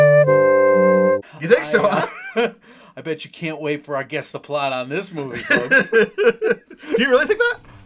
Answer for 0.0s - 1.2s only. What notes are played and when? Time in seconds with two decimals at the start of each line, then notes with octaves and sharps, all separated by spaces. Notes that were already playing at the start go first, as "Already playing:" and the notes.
Already playing: D3 D5
0.25 G2 C5
0.67 F#3